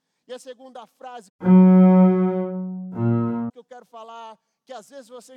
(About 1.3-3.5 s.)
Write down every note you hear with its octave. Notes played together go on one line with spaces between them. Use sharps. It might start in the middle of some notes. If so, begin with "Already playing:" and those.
F#3
A#2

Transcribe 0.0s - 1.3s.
E a segunda frase